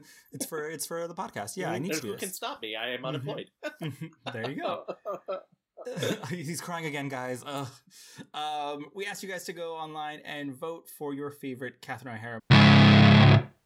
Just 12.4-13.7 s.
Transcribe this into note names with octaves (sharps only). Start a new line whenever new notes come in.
C#2 G#2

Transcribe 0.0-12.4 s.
it's for it's for the podcast. Yeah, I need to And do who can stop me I am unemployed there you go. He's crying again, guys. Um, we asked you guys to go online and vote for your favorite Catherine O'Hara